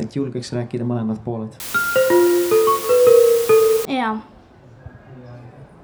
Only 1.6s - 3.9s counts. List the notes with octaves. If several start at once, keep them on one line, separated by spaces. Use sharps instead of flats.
F6
C5
F4
A4
C#6
B4
A#4
A4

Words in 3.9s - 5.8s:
jaa